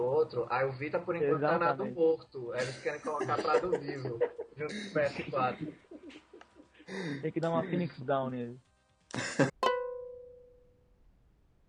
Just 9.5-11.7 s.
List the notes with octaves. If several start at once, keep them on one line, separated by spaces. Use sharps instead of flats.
B4 C5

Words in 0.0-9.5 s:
o outro. Aí o Vita, por enquanto, Exatamente. tá na do morto. Aí eles querem colocar para do vivo, junto com o PS4. Tem que dar uma Phoenix Down nele.